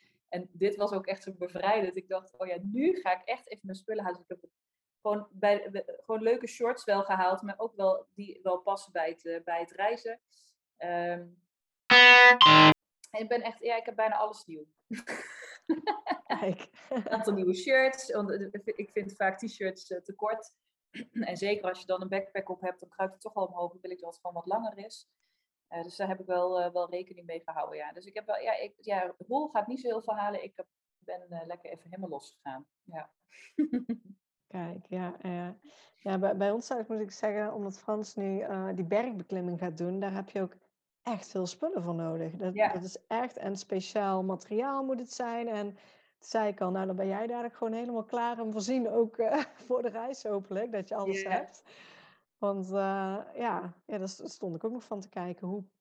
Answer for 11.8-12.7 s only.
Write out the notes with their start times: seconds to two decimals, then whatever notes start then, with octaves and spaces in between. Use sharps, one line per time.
11.91 B3
12.42 D#3 C6